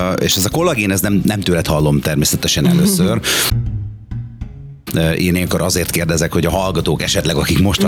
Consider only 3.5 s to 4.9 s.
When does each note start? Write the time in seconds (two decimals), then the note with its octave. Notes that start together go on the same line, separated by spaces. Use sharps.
3.51 A#2
3.66 G#2
4.11 A#2
4.41 C#3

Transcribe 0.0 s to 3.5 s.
és ez a kollagén, ez nem, nem tőled hallom természetesen először.